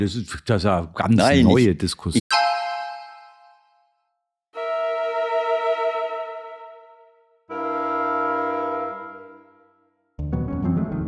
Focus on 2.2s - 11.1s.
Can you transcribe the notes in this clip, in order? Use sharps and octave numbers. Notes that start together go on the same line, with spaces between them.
F5 G#5 A5 C6 E6 G6
A#4 E5
G2 E4 A#4 F5
D2
A#2 D#3 F#3 B3
F2 F#3 C#4
F#2 E3 F3 C4
D#3 F#3 G#3 A3
F1 A#1 D#2 D#3